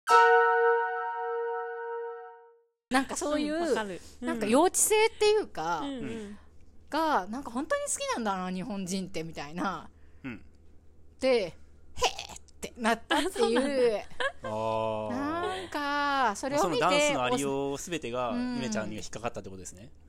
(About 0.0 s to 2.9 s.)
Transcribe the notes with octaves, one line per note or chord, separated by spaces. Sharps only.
A#4 F#5 A#5 E6 F#6 G6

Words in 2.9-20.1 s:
なんかそういう、うん。なんか幼稚性っていうか、うんうん。がなんか本当に好きなんだな日本人ってみたいな。うん。で、へーってなったっていう、ああ。なんか、それをその見て、ダンスのありようすべてが、うんゆめちゃんには引っかかったってことですね。